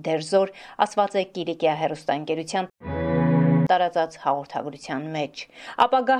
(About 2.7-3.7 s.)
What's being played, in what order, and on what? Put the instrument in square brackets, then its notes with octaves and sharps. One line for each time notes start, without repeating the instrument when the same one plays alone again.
[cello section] E2 C#3 E3 B4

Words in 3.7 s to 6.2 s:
տարածած հաղորդագրության մեջ։ Ապագա